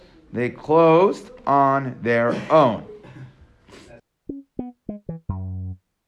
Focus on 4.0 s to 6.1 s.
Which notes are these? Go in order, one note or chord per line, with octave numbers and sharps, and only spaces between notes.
C#4
B3
G#3
E3
F#2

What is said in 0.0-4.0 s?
They closed on their own.